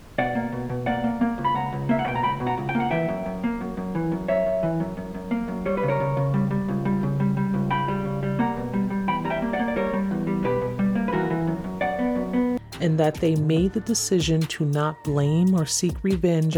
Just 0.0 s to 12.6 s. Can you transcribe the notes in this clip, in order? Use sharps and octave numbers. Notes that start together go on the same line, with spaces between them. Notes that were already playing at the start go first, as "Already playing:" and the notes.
B2 D5 F#5
A#3
B2
B2
A#3 D5 F#5
A#3
A#3
C#2
B5
C#2 F#5 A#5
C#2
A#3 E5
F#5
B2 G5
A#5
C#2 G5 B5
B2
F#5 A#5
C#2
G5
A#3
F#5
E3 E5 G5
F#2
F#2
A#3
F#2
F#2
E3
F#2
F#2 C#5 E5
F#2
E3
F#2
F#2
F#2
A#3
F#2
G3 C#5
B4
C#3
A#4 C#5
C#3
C#3
G3
G3
C#2
G3
C#3
G3
G3
C#2
C#3 G5 B5
G3
C#3
G3
A#3 F#5 A#5
B2
G3
G3
E2 G5 B5
G3 A#5
E5 G5
A#3
D5 F#5
A#3
D5
G3 A#4 C#5
G3
E2
G3
B2 G4 B4
B2
G3
A#3
B4
E3 F#4 A#4
E3
F#2
F#2
F#2 D5 F#5
B3
F#2
B3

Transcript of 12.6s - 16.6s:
and that they made the decision to not blame or seek revenge